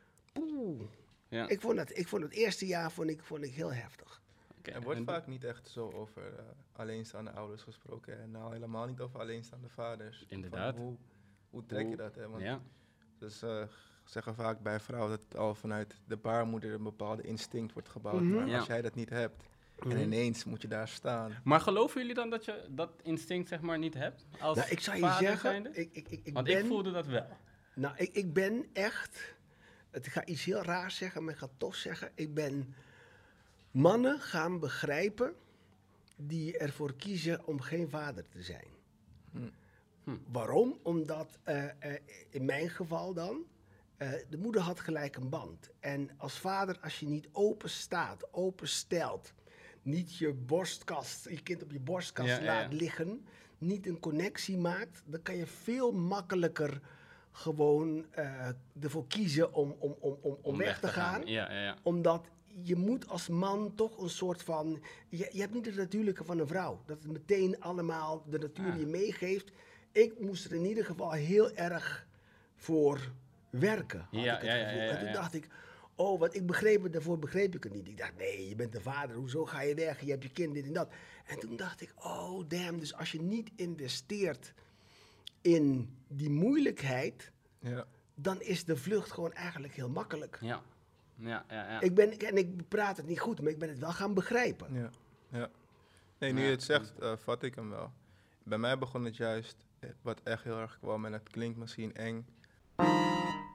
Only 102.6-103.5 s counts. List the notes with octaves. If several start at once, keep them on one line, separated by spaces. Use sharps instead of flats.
G2 D#3 F3 A#5 B5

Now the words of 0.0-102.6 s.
poeh. Ja. Ik vond het, ik vond het eerste jaar vond ik, vond ik heel heftig. Oké, Er wordt en- vaak niet echt zo over eh, alleenstaande ouders gesproken. En nou helemaal niet over alleenstaande vaders. Van Inderdaad. hoe, hoe trek je dat? Hè? Want Ja. Dus eh, zeggen vaak bij vrouwen dat het al vanuit de baarmoeder een bepaalde instinct wordt gebouwd. Mhm. Maar Ja. als jij dat niet hebt en Mhm. ineens moet je daar staan. Maar geloven jullie dan dat je dat instinct zeg maar niet hebt? Als Nou, ik zou je vader zeggen, ik, ik, ik, ik Want ben... ik voelde dat wel. Nou, ik, ik ben echt. Het ik ga iets heel raars zeggen, maar ik ga tof zeggen. Ik ben mannen gaan begrijpen die ervoor kiezen om geen vader te zijn. Hm. Hm. Waarom? Omdat eh, eh, in mijn geval dan. eh, de moeder had gelijk een band. En als vader, als je niet open staat, open stelt, niet je borstkast, je kind op je borstkast Ja, laat ja. liggen, niet een connectie maakt, dan kan je veel makkelijker gewoon ervoor kiezen om, om, om, om, om weg te gaan. Ja. Omdat je moet als man toch een soort van... Je, je hebt niet het natuurlijke van een vrouw. Dat het meteen allemaal de natuur je meegeeft. Ik moest er in ieder geval heel erg voor werken. Had Ja, ik het ja, ja, gevoel. ja, en toen ja. dacht ik... Oh, wat ik begreep het, daarvoor begreep ik het niet. Ik dacht, nee, je bent de vader, hoezo ga je weg? Je hebt je kind, dit en dat. En toen dacht ik, oh damn, dus als je niet investeert in die moeilijkheid, Ja. dan is de vlucht gewoon eigenlijk heel makkelijk. Ja, ja, ja. ja. Ik ben, en ik praat het niet goed, maar ik ben het wel gaan begrijpen. Ja, ja. Nee, nu Ja. je het zegt, eh, vat ik hem wel. Bij mij begon het juist, wat echt heel erg kwam, en het klinkt misschien eng,